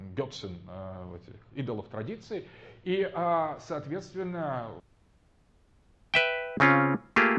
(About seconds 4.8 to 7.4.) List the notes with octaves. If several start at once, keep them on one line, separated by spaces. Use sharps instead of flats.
B4 E5 G5
C#3 C4 C#4 F4
A3 A#3 F4 G4 G#4